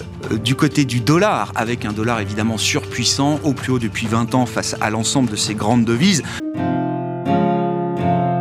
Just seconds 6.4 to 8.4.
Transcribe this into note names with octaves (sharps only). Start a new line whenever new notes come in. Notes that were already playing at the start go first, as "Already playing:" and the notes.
Already playing: D#4
C3 F3 C4
C#3 F3 G#3 C#4
F2 C3 F3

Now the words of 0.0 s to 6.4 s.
du côté du dollar, avec un évidemment surpuissant, au plus haut depuis 20 ans face à l'ensemble de ces grandes devises.